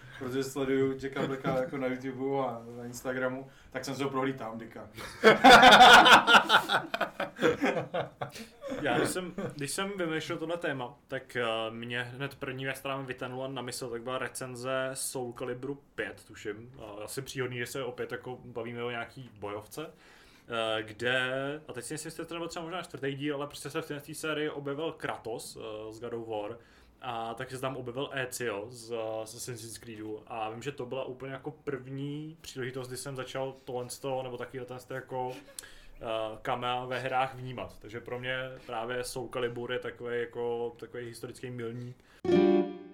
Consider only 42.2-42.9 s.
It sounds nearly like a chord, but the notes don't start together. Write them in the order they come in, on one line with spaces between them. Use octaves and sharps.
F#4 F4 D4 G3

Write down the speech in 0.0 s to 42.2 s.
protože sleduju Jacka Blacka jako na YouTube a na Instagramu, tak jsem se ho prohlíd tam, Dicka. Já, když jsem, když jsem vymýšlel tohle téma, tak uh, mě hned první věc, která mi vytanula na mysl, tak byla recenze Soul Calibru 5, tuším. Uh, asi příhodný, že se opět jako bavíme o nějaký bojovce. Uh, kde, a teď si myslím, že to nebyl třeba možná čtvrtý díl, ale prostě se v této sérii objevil Kratos uh, z God of War a taky se tam objevil Ezio z, z Assassin's Creedu a vím, že to byla úplně jako první příležitost, kdy jsem začal tohle nebo taky ten jako uh, kamea ve hrách vnímat. Takže pro mě právě Soul Calibur je takový jako takový historický milník.